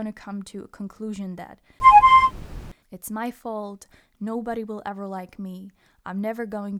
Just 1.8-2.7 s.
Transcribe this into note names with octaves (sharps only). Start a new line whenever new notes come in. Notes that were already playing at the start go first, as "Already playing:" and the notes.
C6
G#5
C6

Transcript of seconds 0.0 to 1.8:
to come to a conclusion that